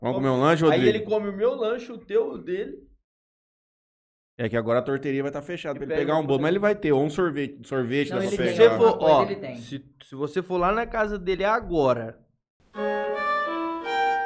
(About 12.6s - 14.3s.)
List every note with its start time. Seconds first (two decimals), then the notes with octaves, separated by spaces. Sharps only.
12.75 G#3 C#5
13.15 D5
13.48 E4
13.83 A#4 G5